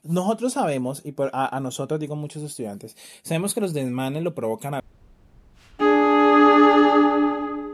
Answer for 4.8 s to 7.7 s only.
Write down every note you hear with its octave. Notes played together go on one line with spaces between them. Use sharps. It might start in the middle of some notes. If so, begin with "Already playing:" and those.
D4 G#4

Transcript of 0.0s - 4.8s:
Nosotros sabemos, y por, a, nosotros digo muchos estudiantes, sabemos que los desmanes lo provocan a